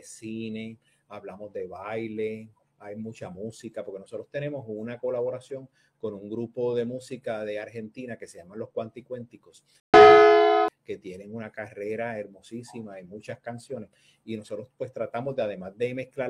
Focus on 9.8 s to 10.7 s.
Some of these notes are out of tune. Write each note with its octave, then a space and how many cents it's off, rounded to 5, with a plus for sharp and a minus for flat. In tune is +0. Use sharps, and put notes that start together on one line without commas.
F4 -45 G#4 +25 F#5 +0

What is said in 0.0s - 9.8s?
cine, hablamos de baile, hay mucha música, porque nosotros tenemos una colaboración con un grupo de música de Argentina que se llaman Los Cuanticuénticos,